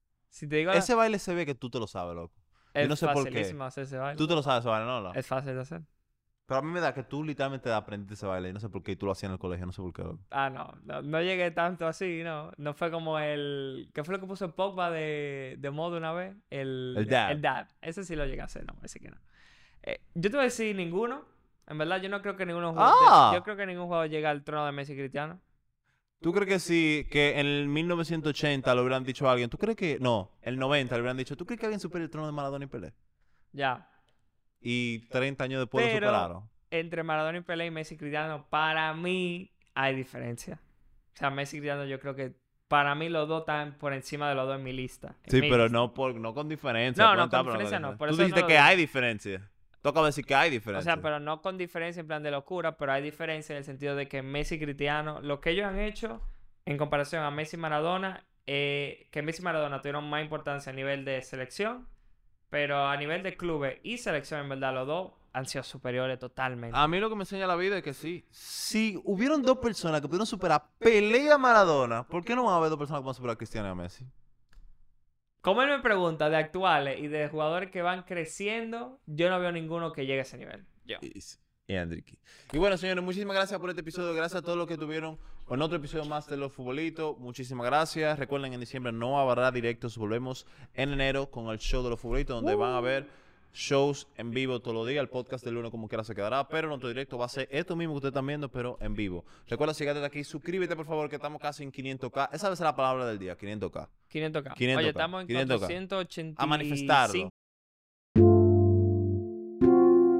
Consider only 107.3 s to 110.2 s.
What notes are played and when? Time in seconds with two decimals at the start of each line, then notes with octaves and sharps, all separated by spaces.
108.16 G2 A3 F4
109.61 C4 F4 F#4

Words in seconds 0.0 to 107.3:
Si te digo la- Ese baile se ve que tú te lo sabes, loco. Es yo no sé por qué. hacer ese baile. Tú te lo sabes ese baile, ¿no? no? Es fácil de hacer. Pero a mí me da que tú literalmente aprendiste ese baile y no sé por qué y tú lo hacías en el colegio, no sé por qué. Ah, no, no. no llegué tanto así, no. No fue como el... ¿Qué fue lo que puso Pogba de, de modo una vez? El, El dab. El dab. Ese sí lo llegué a hacer, no, ese que no. Eh, yo te voy a decir ninguno. En verdad, yo no creo que ninguno. Ah. Yo creo que ningún jugador llega al trono de Messi y Cristiano. ¿Tú crees que si que en el 1980 lo hubieran dicho a alguien, tú crees que no, el 90 le hubieran dicho, ¿tú crees que alguien supere el trono de Maradona y Pelé? Ya. Y 30 años después lo Pero- superaron. Entre Maradona y Pelé y Messi y Cristiano, para mí hay diferencia. O sea, Messi y Cristiano yo creo que para mí los dos están por encima de los dos en mi lista. en Sí, mi pero lista. no por no con diferencia. No, no, con diferencia no, por Tú eso dijiste no lo que hay diferencia. De decir que hay O diferencia. sea, pero no con diferencia en plan de locura, pero hay diferencia en el sentido de que Messi y Cristiano, lo que ellos han hecho en comparación a Messi y Maradona, eh, que Messi y Maradona tuvieron más importancia a nivel de selección, pero a nivel de clubes y selección, en verdad, los dos han sido superiores totalmente. A mí lo que me enseña la vida es que sí. Si hubieron dos personas que pudieron superar Pelé y a Maradona, ¿por qué no van a haber dos personas que van a superar a Cristiano y a Messi? Como él me pregunta de actuales y de jugadores que van creciendo, yo no veo ninguno que llegue a ese nivel. Yo. Y, y Enrique. Y bueno, señores, muchísimas gracias por este episodio. Gracias a todos los que tuvieron en otro episodio más de Los Futbolitos. Muchísimas gracias. Recuerden, en diciembre no habrá directos. Volvemos en enero con el show de Los Futbolitos, donde van a ver shows en vivo todos los días. El podcast del lunes como quiera se quedará. Pero nuestro directo va a ser esto mismo que ustedes están viendo, pero en vivo. Recuerda, si llegaste de aquí, suscríbete, por favor, que estamos casi en 500k. Esa ser la palabra del día, 500k. 500k. 500K, Oye, estamos en 500K. 485, A manifestarlo.